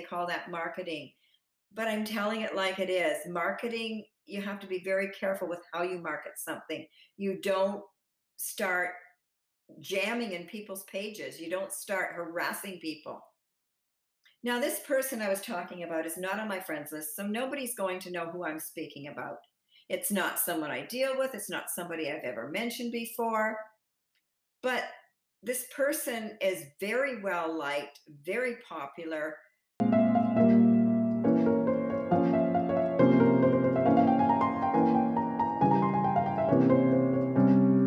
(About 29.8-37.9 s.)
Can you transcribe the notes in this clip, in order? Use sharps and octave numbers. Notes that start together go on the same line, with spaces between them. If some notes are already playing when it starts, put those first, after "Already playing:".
Already playing: A#2 G#3 C4 F5
E5
F5
A#2 G3 A#3 E5
E3 A#3 C#4 C#5
A#4
C5
C#5
F3 A#3 C#4 F5
E5
F5
C#5
E5
C3 F3 A#3 C#4 C5
A#4
C5
C5
C5
E5
E3 A#3 C#4 F5
F5
G5
G#5
A#5
C6
G5
E3 A#3 C#4 G#5
G5
A#5
A#5
C#3 E3 G3 G#5
A#5
C6
G#5
G5
F5
G5
E5
C3 E3 A#3 C#4 C#5
C5
C5
C#5
C3 G3 C#4